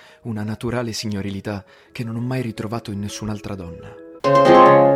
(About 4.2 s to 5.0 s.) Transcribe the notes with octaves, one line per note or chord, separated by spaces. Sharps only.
C#3 C5
C5
F3 G#3 C4 D#5
C#5
C#3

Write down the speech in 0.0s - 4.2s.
una naturale signorilità che non ho mai ritrovato in nessun'altra donna.